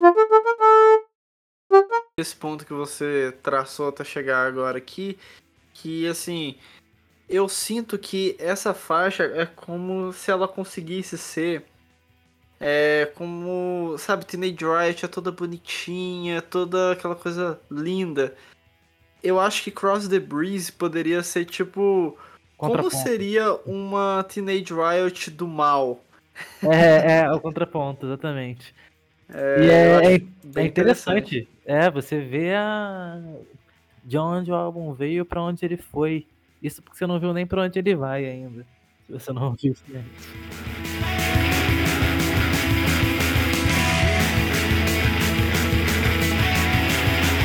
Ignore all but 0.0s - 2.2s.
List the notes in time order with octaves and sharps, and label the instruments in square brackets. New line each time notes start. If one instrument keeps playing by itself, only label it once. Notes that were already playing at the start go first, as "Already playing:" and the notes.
[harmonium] F4
A4
A4
A#4
A4
G4
A#4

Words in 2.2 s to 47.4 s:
esse ponto que você traçou até chegar agora aqui, que assim, eu sinto que essa faixa é como se ela conseguisse ser é como, sabe, Teenage Riot é toda bonitinha, toda aquela coisa linda. Eu acho que Cross the Breeze poderia ser tipo como seria uma Teenage Riot do mal? É, é o contraponto, exatamente. É, e é, é, é interessante. interessante. É, você vê a... de onde o álbum veio para onde ele foi. Isso porque você não viu nem para onde ele vai ainda. Se você não viu isso antes.